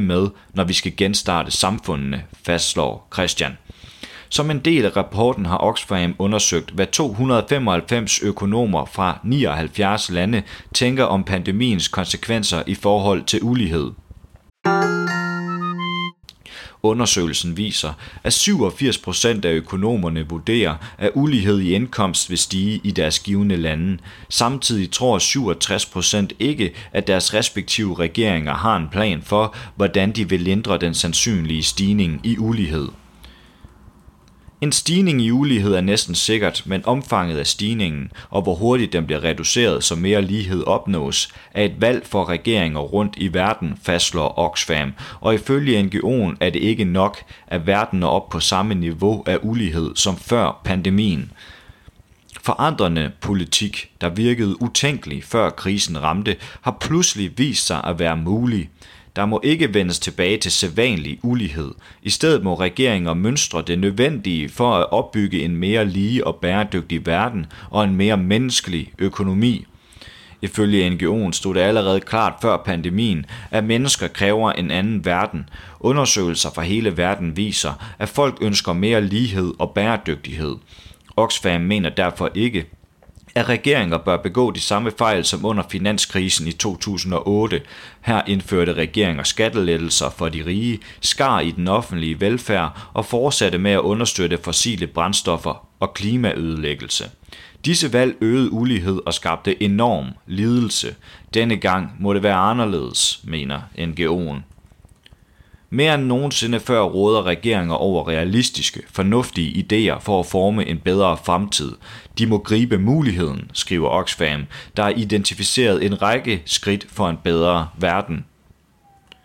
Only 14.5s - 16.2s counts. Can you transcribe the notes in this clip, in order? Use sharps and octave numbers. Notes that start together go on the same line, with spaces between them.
F3 G3 F6
G#4
F4 A#5
E6
D#6
C6